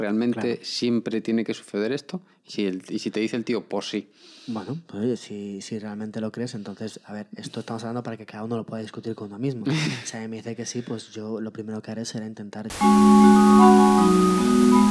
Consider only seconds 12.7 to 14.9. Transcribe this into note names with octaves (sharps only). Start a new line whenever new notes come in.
G#3 C#4 F#4 G#5 C#6
G#3 C#4 F#4
D#6
C#6
G#3 C#4 F#4 F#5 B5
G#5 C#6
F#3 D#4 F#4 D#6
D#6
G#3 B3 F#4
D#6
G#3 B5 D#6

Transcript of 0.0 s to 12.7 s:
¿Realmente siempre tiene que suceder esto? Y si, y si te dice el tío, pues sí. Bueno, pues si, si realmente lo crees, entonces, a ver, esto estamos hablando para que cada uno lo pueda discutir con uno mismo. si a mí me dice que sí, pues yo lo primero que haré será intentar